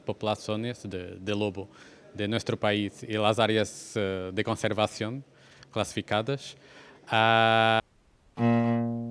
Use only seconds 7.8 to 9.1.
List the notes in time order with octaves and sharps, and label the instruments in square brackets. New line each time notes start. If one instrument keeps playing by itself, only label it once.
[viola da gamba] A#2